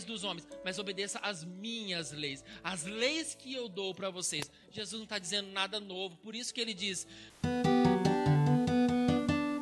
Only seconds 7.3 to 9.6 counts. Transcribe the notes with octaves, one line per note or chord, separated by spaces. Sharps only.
B3
B3 G4
F#3
D4 G4
D3
B3
B3
B3
D4
D4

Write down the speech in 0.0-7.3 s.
dos homens, mas obedeça às minhas leis, as leis que eu dou para vocês. Jesus não está dizendo nada novo, por isso que ele diz: